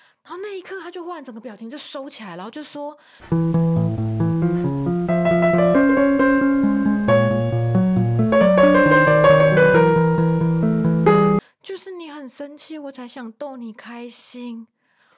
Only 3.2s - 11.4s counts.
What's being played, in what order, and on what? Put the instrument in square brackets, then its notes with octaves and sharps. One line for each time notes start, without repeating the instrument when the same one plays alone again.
[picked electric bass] E3
E3
A2
A2
E3
F3
C#3
F3
[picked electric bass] F3 [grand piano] E5
[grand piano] E5
[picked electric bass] F3
[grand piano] E5
[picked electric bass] F3 [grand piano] D5
[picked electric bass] C#4 [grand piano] C5
[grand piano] C5
[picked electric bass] C#4 [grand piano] C#5
[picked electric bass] C#4 [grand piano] C5
[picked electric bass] C#4
G#3
G#3
[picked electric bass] A#2 [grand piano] C#5
[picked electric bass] A#2
A#2
F#3
A#2
A3
[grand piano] C#5
[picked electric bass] F#3 [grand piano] D5
[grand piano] C#5
[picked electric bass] D4
[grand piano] C5
[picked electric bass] D#3
[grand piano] C5
[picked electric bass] D#3 [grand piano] D5
[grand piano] C#5
[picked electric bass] D#3
[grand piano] C#5
[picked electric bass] F#3
[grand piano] B4
[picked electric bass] E3 [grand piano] A#4
[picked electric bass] E3
E3
E3
A3
E3
[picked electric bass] G3 [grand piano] G#4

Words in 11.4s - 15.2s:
：“就是你很生气，我才想逗你开心。”